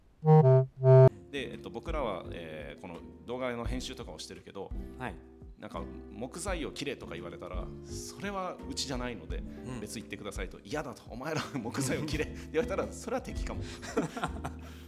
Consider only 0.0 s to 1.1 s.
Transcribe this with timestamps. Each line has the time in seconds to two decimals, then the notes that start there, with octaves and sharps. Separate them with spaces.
0.25 D#3
0.43 C3
0.79 C3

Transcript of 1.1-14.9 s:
で、えっと、僕らは、えーこの動画の編集とかをしてるけどはいなんか木材を切れとか言われたらそれはうちじゃないので、うん。別言ってくださいと嫌だとお前ら木材を切れって言われたらそれは敵かも。